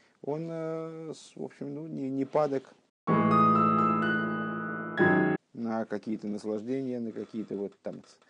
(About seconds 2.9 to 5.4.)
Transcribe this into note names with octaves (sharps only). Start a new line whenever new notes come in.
A2 E3 G#3 C#6
D#6
E6
E6
F#6
F#2 D#3 G#3 G#6